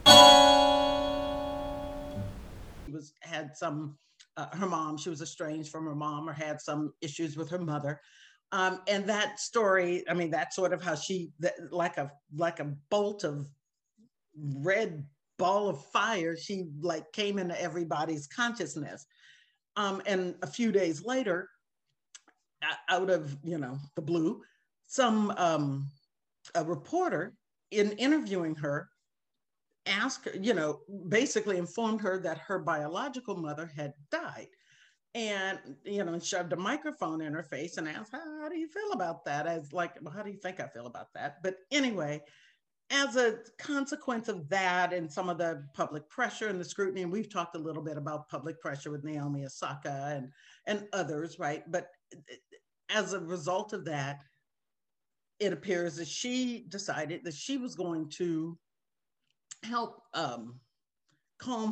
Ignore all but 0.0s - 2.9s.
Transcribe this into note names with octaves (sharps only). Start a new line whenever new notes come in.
C#4 D4 C#5 F#5 G#5 B5